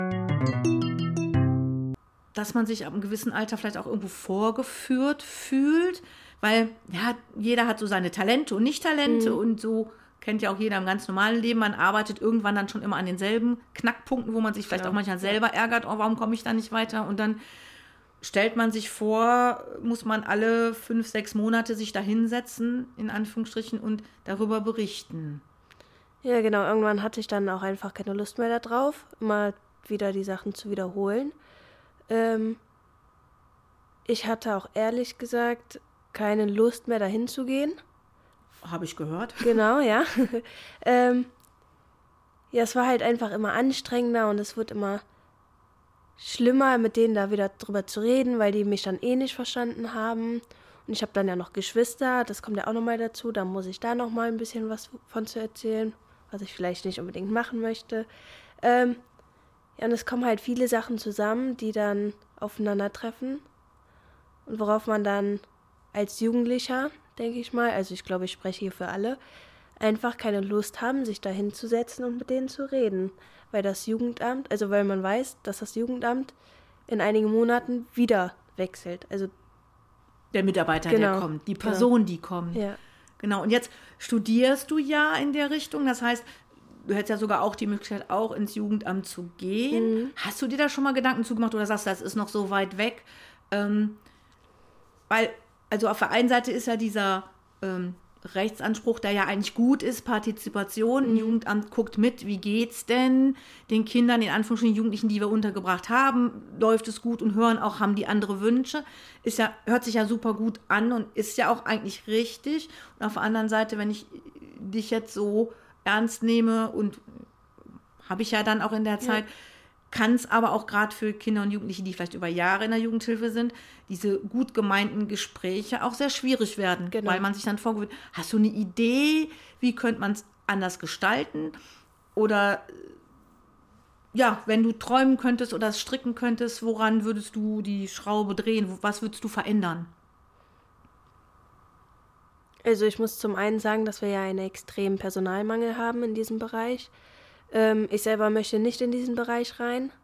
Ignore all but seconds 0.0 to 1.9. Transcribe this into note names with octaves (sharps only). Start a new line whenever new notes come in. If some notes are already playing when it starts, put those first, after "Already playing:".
Already playing: F#3
A2
A2 D3
C3
B3
B2
E4
E3
E3
E4
G2 C3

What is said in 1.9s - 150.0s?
dass man sich ab einem gewissen Alter vielleicht auch irgendwo vorgeführt fühlt, weil ja, jeder hat so seine Talente und Nicht-Talente Mhm. und so kennt ja auch jeder im ganz normalen Leben. Man arbeitet irgendwann dann schon immer an denselben Knackpunkten, wo man sich vielleicht Genau. auch manchmal selber ärgert, oh, warum komme ich da nicht weiter? Und dann stellt man sich vor, muss man alle fünf, sechs Monate sich da hinsetzen, in Anführungsstrichen, und darüber berichten. Ja, genau. Irgendwann hatte ich dann auch einfach keine Lust mehr darauf, immer wieder die Sachen zu wiederholen. Ähm, ich hatte auch ehrlich gesagt keine Lust mehr dahin zu gehen. Habe ich gehört. Genau, ja. ähm, ja, es war halt einfach immer anstrengender und es wird immer schlimmer, mit denen da wieder drüber zu reden, weil die mich dann eh nicht verstanden haben. Und ich habe dann ja noch Geschwister, das kommt ja auch nochmal dazu, da muss ich da nochmal ein bisschen was von zu erzählen, was ich vielleicht nicht unbedingt machen möchte. Ähm, ja, und es kommen halt viele Sachen zusammen, die dann aufeinandertreffen und worauf man dann als Jugendlicher, denke ich mal, also ich glaube, ich spreche hier für alle, einfach keine Lust haben, sich da hinzusetzen und mit denen zu reden. Weil das Jugendamt, also weil man weiß, dass das Jugendamt in einigen Monaten wieder wechselt. Also Der Mitarbeiter, der Genau, kommt, die genau. Person, die kommt. ja. Genau, und jetzt studierst du ja in der Richtung. Das heißt, du hättest ja sogar auch die Möglichkeit, auch ins Jugendamt zu gehen. Mhm. Hast du dir da schon mal Gedanken zugemacht oder sagst du, das ist noch so weit weg? Ähm, weil, also auf der einen Seite ist ja dieser ähm, Rechtsanspruch, der ja eigentlich gut ist, Partizipation. Mhm. Ein Jugendamt guckt mit, wie geht's denn den Kindern, den Anführungsstrichen Jugendlichen, die wir untergebracht haben, läuft es gut und hören auch, haben die andere Wünsche. Ist ja, hört sich ja super gut an und ist ja auch eigentlich richtig. Und auf der anderen Seite, wenn ich dich jetzt so ernst nehme und habe ich ja dann auch in der Zeit, kann es aber auch gerade für Kinder und Jugendliche, die vielleicht über Jahre in der Jugendhilfe sind, diese gut gemeinten Gespräche auch sehr schwierig werden, Genau. weil man sich dann vorgewöhnt, hast du eine Idee, wie könnte man es anders gestalten? Oder äh, ja, wenn du träumen könntest oder es stricken könntest, woran würdest du die Schraube drehen? Was würdest du verändern? Also ich muss zum einen sagen, dass wir ja einen extremen Personalmangel haben in diesem Bereich. Ähm, ich selber möchte nicht in diesen Bereich rein.